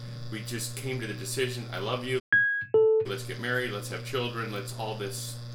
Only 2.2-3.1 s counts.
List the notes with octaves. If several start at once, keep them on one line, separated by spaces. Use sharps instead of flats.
G#6
A4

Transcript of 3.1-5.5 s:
Let's get married. Let's have children. Let's all this